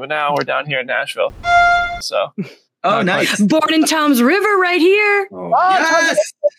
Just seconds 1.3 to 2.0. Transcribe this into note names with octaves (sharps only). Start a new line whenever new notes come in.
F5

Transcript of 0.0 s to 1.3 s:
But now we're down here in Nashville.